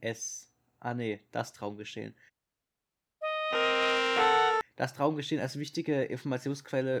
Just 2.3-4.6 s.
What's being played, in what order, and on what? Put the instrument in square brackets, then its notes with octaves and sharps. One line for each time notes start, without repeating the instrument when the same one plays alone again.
[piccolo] D#5
[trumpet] C4 [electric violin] A#4
[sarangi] A4 [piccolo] F#5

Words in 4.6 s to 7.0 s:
Das Traumgeschehen als wichtige Informationsquelle